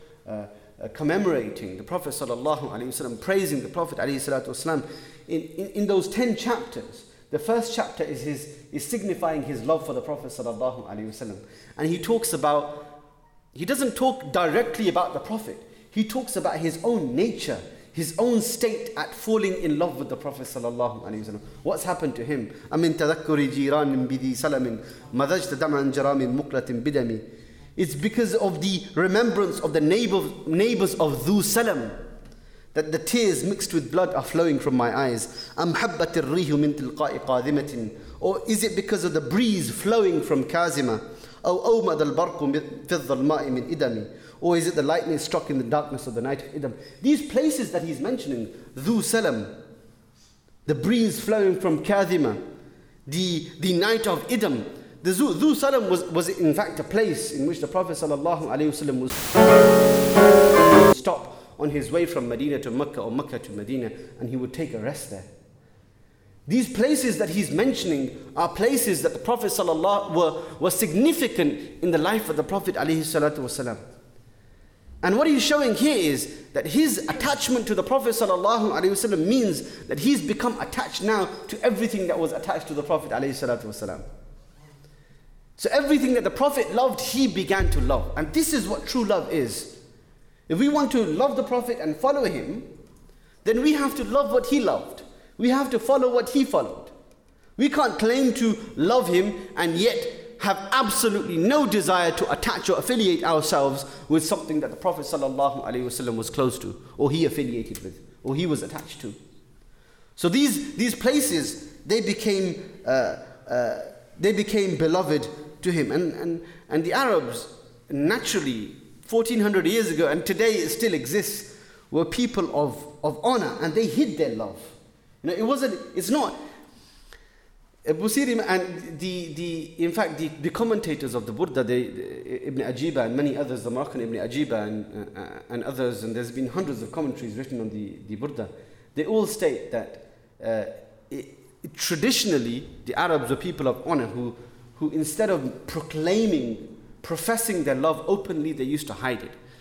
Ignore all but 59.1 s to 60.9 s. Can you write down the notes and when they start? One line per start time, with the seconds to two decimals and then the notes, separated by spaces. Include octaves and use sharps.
59.35 F#3 A3 C#4
59.48 C#3 C#4 D#5
60.15 G3 G#3 C#4 F#4
60.54 E3 C5 D5
60.71 G#2 G4 C#5 E5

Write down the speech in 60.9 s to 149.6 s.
stop on his way from Medina to Mecca or Mecca to Medina and he would take a rest there. These places that he's mentioning are places that the Prophet ﷺ were, were significant in the life of the Prophet ﷺ. And what he's showing here is that his attachment to the Prophet ﷺ means that he's become attached now to everything that was attached to the Prophet ﷺ. So everything that the Prophet loved, he began to love. And this is what true love is. If we want to love the Prophet and follow him, then we have to love what he loved. We have to follow what he followed. We can't claim to love him and yet have absolutely no desire to attach or affiliate ourselves with something that the Prophet ﷺ was close to, or he affiliated with, or he was attached to. So these, these places, they became, uh, uh, they became beloved to him. And, and, and the Arabs, naturally, 1400 years ago, and today it still exists, were people of, of honor, and they hid their love. You know, it wasn't, it's not, Busiri and the, the, in fact, the, the commentators of the Burda, they, Ibn Ajiba and many others, the Moroccan Ibn Ajiba and, uh, and others, and there's been hundreds of commentaries written on the, the Burda, they all state that uh, it, traditionally the Arabs were people of honor who, who instead of proclaiming, professing their love openly, they used to hide it.